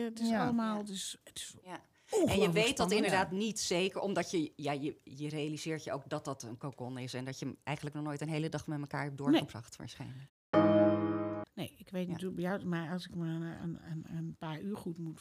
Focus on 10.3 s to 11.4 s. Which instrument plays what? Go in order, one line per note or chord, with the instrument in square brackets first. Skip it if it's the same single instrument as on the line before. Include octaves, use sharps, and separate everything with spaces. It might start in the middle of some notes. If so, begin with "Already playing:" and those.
[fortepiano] G#2 E3 D#5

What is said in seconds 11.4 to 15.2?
Nee, ik weet Ja. natuurlijk bij jou, maar als ik me een, een, een, een paar uur goed moet